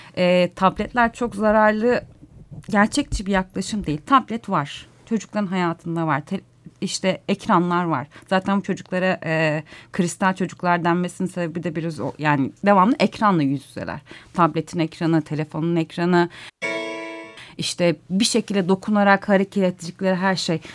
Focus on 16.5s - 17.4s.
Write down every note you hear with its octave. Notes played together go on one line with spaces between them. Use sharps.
E4 A4 A#4 C#5 E5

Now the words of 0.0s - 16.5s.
e, tabletler çok zararlı gerçekçi bir yaklaşım değil. Tablet var. Çocukların hayatında var. Te işte ekranlar var. Zaten bu çocuklara e, kristal çocuklar denmesinin sebebi de biraz o. Yani devamlı ekranla yüz yüzeler. Tabletin ekranı, telefonun ekranı